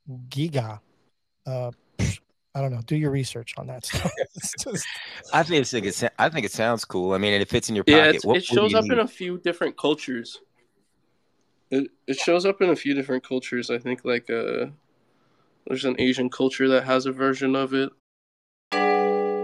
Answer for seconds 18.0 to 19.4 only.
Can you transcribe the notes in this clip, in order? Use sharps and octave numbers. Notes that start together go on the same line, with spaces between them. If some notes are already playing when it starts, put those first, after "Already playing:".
G3 D4 G#4 B4 D5 F#5